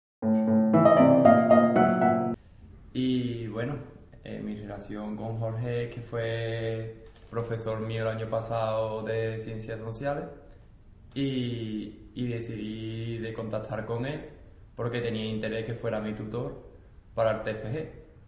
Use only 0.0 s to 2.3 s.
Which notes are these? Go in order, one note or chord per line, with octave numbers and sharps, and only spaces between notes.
A2
A2
E3 E5
D#5
C3 D5 E5
A#2 D#5 F5
A#2 D#5 F5
F#3 E5 F#5
A#2 E5 F#5